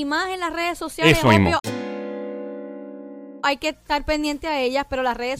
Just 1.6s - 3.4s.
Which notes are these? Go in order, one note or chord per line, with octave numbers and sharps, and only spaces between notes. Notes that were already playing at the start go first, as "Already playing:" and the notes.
G#3 B3 C#4 D4 F4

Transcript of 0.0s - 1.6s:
más en las redes sociales, obvio,